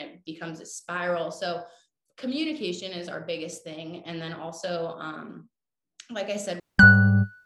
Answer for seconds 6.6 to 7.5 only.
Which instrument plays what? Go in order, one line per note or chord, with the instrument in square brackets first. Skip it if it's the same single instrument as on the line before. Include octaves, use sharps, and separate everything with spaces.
[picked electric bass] G#2 G3 [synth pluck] F#6